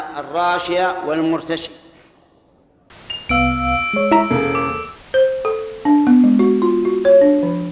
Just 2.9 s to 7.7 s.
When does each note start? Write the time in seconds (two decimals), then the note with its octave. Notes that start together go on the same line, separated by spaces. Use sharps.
3.10 F7
3.29 C2 B3 F5 E6 D7
3.93 G#3 C#5
4.11 E4 E5 A#5
4.30 E1 C#3 A#3 A4
4.55 D6
5.14 C5
5.45 A4
5.85 D4
6.07 B3
6.24 G#3
6.39 F#4
6.62 F4
6.85 F#4
7.05 C#5
7.21 D4
7.43 F3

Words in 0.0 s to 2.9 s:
الراشي والمرتشي.